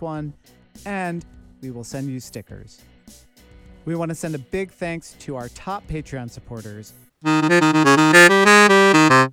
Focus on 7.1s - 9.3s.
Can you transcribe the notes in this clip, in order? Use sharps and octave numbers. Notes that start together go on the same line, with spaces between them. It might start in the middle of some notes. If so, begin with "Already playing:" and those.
D#3
D#3
F3
D#3
D#3
C#3
D#3
F3
G3
G#3
G3
D#3
C3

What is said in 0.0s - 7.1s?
one, and we will send you stickers. We want to send a big thanks to our top Patreon supporters